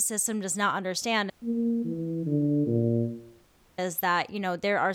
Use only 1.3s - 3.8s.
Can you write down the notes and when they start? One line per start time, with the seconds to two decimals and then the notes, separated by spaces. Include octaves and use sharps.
1.43 A#3
1.85 E3
2.26 D3
2.67 A#2